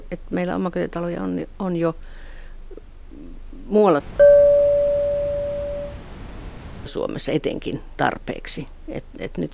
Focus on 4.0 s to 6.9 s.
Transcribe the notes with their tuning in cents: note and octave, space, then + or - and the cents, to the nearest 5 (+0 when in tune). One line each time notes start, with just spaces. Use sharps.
D5 -35